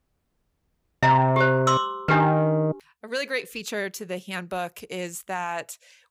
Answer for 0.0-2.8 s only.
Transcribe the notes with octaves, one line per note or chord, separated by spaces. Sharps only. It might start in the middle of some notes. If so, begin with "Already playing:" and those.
C3 E5 A#5
G4 C5
C6 D6 E6
D#3 D4 G4 B4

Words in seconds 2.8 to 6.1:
a really great feature to the handbook is that